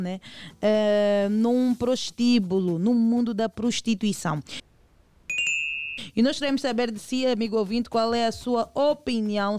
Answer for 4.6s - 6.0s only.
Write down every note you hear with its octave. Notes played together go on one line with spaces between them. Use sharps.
D#7
F7
E7